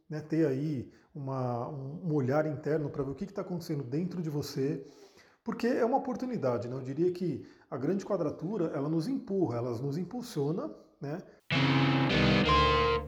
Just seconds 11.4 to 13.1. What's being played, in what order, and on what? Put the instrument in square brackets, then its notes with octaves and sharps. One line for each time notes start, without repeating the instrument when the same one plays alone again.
[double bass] C#3 [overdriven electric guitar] E3 C4
[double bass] C2 D#3 [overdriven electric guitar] G3 B3
[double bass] D2 [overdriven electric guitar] A#3 C6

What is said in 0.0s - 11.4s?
né, ter aí uma, um olhar interno para ver o que está acontecendo dentro de você, porque é uma oportunidade. Né? Eu diria que a grande quadratura ela nos empurra, ela nos impulsiona né,